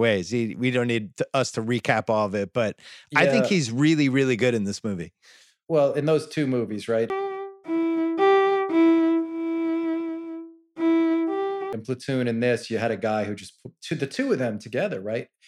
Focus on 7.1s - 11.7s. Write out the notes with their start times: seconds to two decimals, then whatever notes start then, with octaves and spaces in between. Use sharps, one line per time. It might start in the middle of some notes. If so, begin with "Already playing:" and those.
Already playing: G4
7.67 E4
8.19 G4
8.71 E4
9.22 E4
10.79 E4
11.29 G4